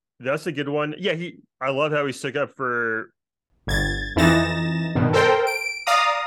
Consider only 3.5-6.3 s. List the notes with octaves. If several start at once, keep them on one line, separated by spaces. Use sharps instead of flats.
G1 G#6 A6
F2 E3 D#4 A6 A#6 E7
G2 B2 D#3
A4 A#4 C5 G5
D7
D5 F5 A#5 D#6